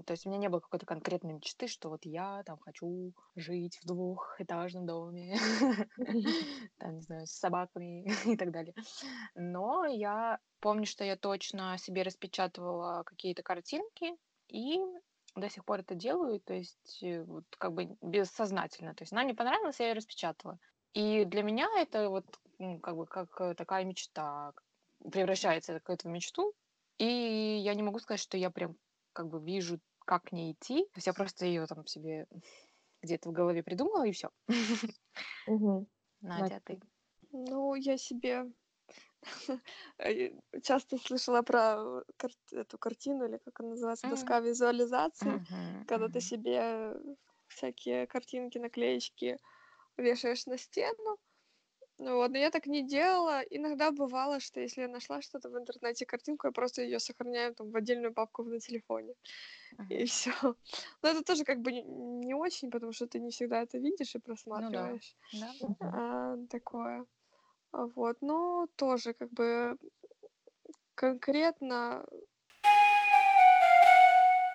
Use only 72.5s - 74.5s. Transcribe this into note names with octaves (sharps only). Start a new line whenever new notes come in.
G#5
G5
F#5
F5
G5
F#5